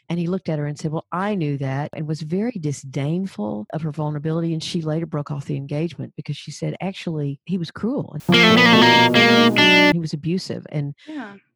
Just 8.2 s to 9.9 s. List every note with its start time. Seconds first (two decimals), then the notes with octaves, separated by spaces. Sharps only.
8.29 F3
8.34 A#3
8.43 A3
8.50 A#2
8.57 B3
8.66 A#3
8.72 B2 A3
8.81 A#3
8.93 B2
9.15 G#3 A#3
9.37 D#4
9.58 F#3 D4